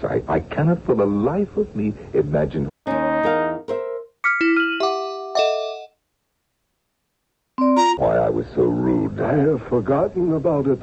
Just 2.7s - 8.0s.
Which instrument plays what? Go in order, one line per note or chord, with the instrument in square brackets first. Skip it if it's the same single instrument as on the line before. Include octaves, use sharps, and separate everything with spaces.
[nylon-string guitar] D#2 C#4 [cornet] D#4
[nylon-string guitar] E2 A#4 F5
A#4 C5 E5
[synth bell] D6 [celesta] F6 B6 C#7
[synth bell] E4
[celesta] F6 [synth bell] D#7 F#7
[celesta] G4 D6 [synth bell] E5 F#5
[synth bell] A4 D#5 F#5 [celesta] E5 D6
[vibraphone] C4 D5
[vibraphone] F4 [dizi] A#5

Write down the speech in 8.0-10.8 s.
why I was so rude. I have forgotten about it